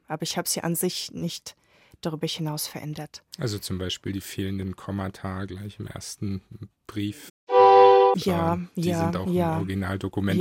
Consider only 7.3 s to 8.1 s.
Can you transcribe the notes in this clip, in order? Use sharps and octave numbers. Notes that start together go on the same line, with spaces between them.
G4 B4